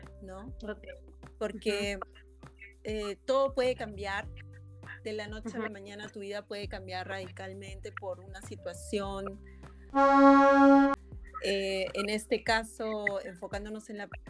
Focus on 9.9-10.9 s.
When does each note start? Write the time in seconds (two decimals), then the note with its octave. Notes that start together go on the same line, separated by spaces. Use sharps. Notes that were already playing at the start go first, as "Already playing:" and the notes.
9.95 C#4